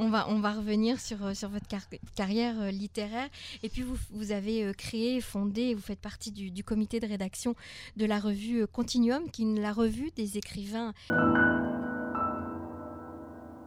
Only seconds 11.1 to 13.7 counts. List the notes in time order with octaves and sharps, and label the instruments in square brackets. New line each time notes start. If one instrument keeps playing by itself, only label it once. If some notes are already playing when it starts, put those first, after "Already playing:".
Already playing: [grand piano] A2 E3 B3 D4 F#6
E6
F#6
E6